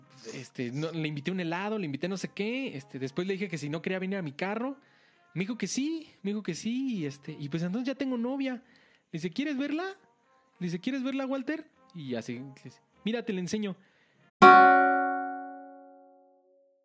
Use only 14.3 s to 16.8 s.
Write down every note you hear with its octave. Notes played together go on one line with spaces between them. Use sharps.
C#4 F#4 D5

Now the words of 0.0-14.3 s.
este, le invité un helado, le invité no sé qué, este, después le dije que si no quería venir a mi carro, me dijo que sí, me dijo que sí, y este, y pues entonces ya tengo novia. Le dice, ¿quieres verla? Le dice, ¿quieres verla, Walter? Y así, mira, te la enseño.